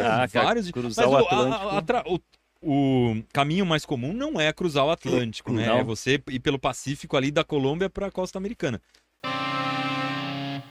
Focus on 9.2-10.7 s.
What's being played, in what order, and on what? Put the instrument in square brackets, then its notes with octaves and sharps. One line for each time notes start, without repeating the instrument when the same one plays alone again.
[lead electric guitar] C#3 D5 [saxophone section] C4